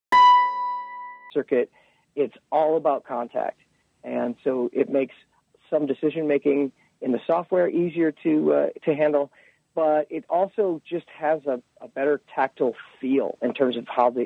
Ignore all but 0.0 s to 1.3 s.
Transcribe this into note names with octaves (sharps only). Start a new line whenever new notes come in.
B5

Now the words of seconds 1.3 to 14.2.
circuit, it's all about contact. And so it makes some decision making in the software easier to, uh, to handle, but it also just has a, a better tactile feel in terms of how the